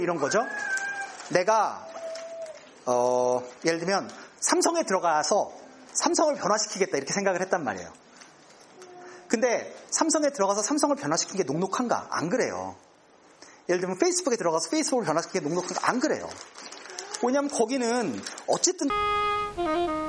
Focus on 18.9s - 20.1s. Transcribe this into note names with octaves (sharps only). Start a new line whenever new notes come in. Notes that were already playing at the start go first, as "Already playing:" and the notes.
Already playing: G#4
F4
D#4
F4
D#4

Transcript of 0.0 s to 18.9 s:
이런 거죠. 내가, 어, 예를 들면 삼성에 들어가서 삼성을 변화시키겠다 이렇게 생각을 했단 말이에요. 근데 삼성에 들어가서 삼성을 변화시킨 게 녹록한가? 안 그래요. 예를 들면 페이스북에 들어가서 페이스북을 변화시킨 게 녹록한가? 안 그래요. 왜냐하면 거기는 어쨌든